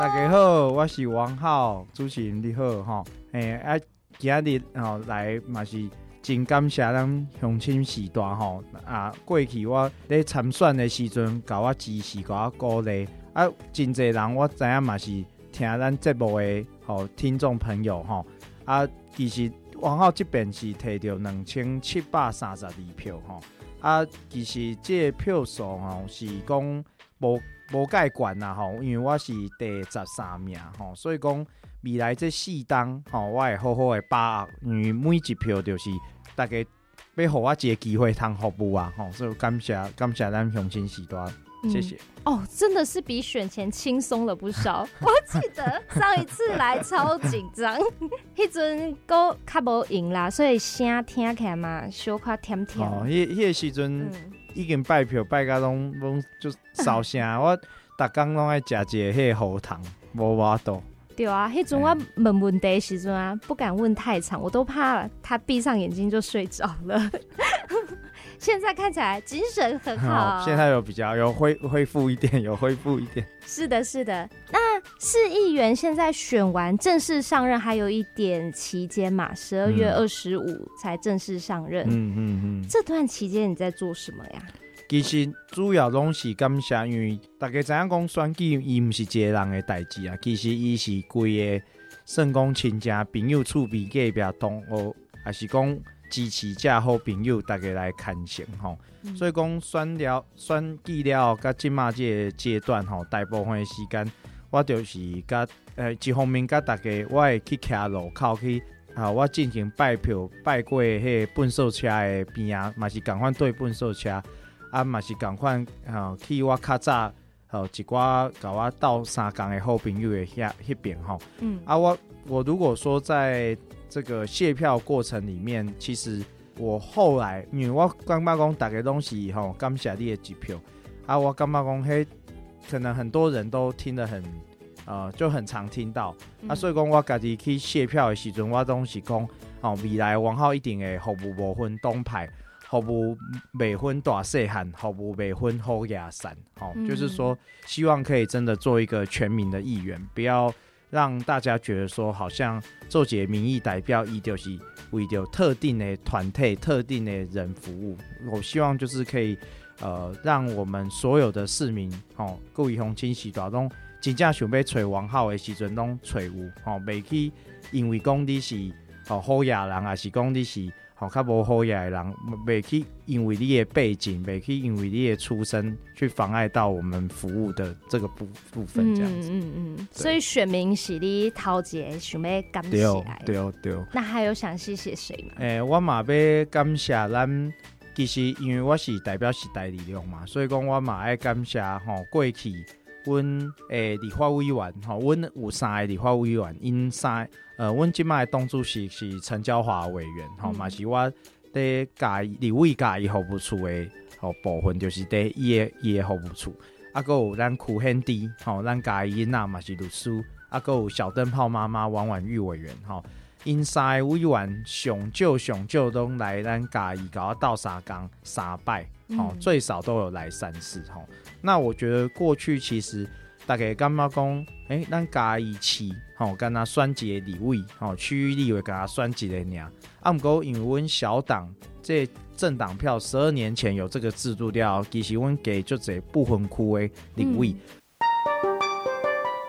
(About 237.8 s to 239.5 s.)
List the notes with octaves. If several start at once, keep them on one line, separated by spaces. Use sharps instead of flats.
A#5
D5
G4
D6
C5
D5
B5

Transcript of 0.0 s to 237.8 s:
大家好，我是王浩，主持人你好哈。诶、啊，今日吼来嘛是真感谢咱乡亲时代吼啊，过去我咧参选的时阵，甲我支持，甲我鼓励啊，真侪人我知影嘛是听咱节目的吼听众朋友吼啊，其实王浩这边是摕到两千七百三十二票吼啊，其实这个票数吼是讲无。无盖管呐吼，因为我是第十三名吼，所以讲未来这四档吼，我会好好的把握，因为每一票就是大家要互我一个机会通服务啊吼，所以感谢感谢咱雄心时代，谢谢、嗯、哦，真的是比选前轻松了不少。我记得上一次来超紧张，迄阵都较无赢啦，所以声听起来嘛小可甜甜。哦，迄迄个时阵。嗯已经拜票拜甲拢拢就烧声， 我逐工拢爱食一个迄个喉糖，无法度。对啊，迄阵我问问题时阵啊，不敢问太长，我都怕他闭上眼睛就睡着了。现在看起来精神很好，现在有比较有恢恢复一点，有恢复一点。是的，是的。那市议员现在选完正式上任，还有一点期间嘛，十二月二十五才正式上任。嗯嗯嗯。这段期间你在做什么呀？其实主要拢是感谢，因为大家知影讲选举，伊毋是一个人的代志啊。其实伊是规个算讲亲戚朋友厝边隔壁同学，还是讲支持者好朋友，大家来牵成吼。嗯、所以讲选了选记了，甲即马这个阶段吼，大部分的时间我就是甲呃一方面甲大家，我会去徛路口去啊，我进行拜票拜过迄个粪扫车的边啊，嘛是共款对粪扫车。啊，嘛是共款，吼，去我较早，吼，一寡甲我斗相共的好朋友的遐迄边，吼，嗯，啊，我我如果说在这个卸票过程里面，其实我后来，因为我感觉讲大家拢是吼，感谢你的一票，啊，我感觉讲嘿，可能很多人都听得很，呃，就很常听到，嗯、啊，所以讲我家己去卸票的时阵，我拢是讲，哦，未来往后一定会服务无分东派。服务未分大细汉，服务未分好野散，哦，嗯、就是说，希望可以真的做一个全民的议员，不要让大家觉得说，好像做些民意代表，伊就是为着特定的团体、特定的人服务。我希望就是可以，呃，让我们所有的市民，哦，各位乡亲时代拢真正想要找王浩的时阵拢找有，哦，未去因为讲你是哦好野人，还是讲你是。好，较无好嘢的人，袂去因为你的背景，袂去因为你的出身，去妨碍到我们服务的这个部部分，这样子。嗯嗯嗯。所以选民是你头一个想要感谢。对哦对对。那还有想谢谢谁吗？诶、欸，我嘛要感谢咱，其实因为我是代表时代力量嘛，所以讲我嘛爱感谢吼过去。阮诶，立法委员吼，阮有三个立法委员，因三呃，阮即摆党主席是陈椒华委员吼，嘛、嗯、是我伫家立委家伊服务处诶吼部分，就是伫伊诶伊诶服务处，啊，搁有咱柯显智吼，咱家己囡仔嘛是律师，啊，搁有小灯泡妈妈王婉玉委员吼，因三个委员上少上少拢来咱家伊甲我斗相共三摆。哦，最少都有来三次吼。那我觉得过去其实大概感觉讲，诶，咱加一期吼，跟他选一个立委，吼，区域立委跟他选一个尔。啊，毋过因为阮小党这政党票十二年前有这个制度了，其实阮给就这不分区的立委，嗯、